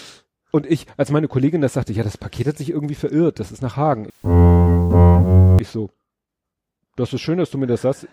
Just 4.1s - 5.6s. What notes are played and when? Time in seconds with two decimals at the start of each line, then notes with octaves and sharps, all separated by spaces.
4.27 F2
4.91 F2
5.23 F#2